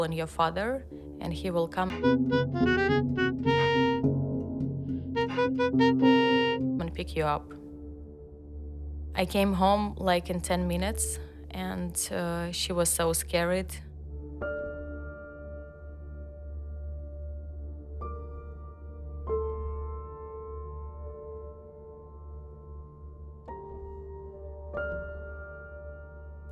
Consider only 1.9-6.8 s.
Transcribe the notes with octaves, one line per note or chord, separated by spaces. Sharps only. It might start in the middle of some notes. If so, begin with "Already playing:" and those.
Already playing: E2
C3 B4
F#1 B4
F4
E2
F#4
G4
F#1 G#4
C3 F#4
F#1 A#4
C3
F#1
F2
F#1
F2
C3 A#4
B4
C4
B4
C3
A#4
C4 A#4
C3
C3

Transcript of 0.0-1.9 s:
on your father and he will come